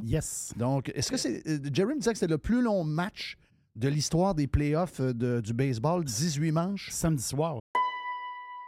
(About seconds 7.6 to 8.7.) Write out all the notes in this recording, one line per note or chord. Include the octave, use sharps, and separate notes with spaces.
B5